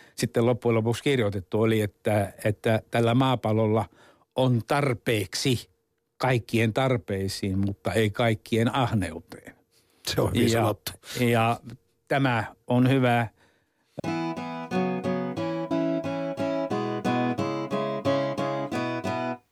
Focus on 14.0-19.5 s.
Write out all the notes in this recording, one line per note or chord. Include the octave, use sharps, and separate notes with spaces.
E3 B3 E4
E3 B3 E4
C#3 F#3 B3
C#3 F#3 B3
E3 C#4 E4
E3 C#4 E4
E3 C#4 E4
E3 C#4 E4
B2 G#3 B3 E4
B2 G#3 B3 E4
C#3 G#3 E4
C#3 G#3 E4
C#3 G#3 C#4 E4
C#3 G#3 C#4 E4
B2 B3 E4
B2 B3 E4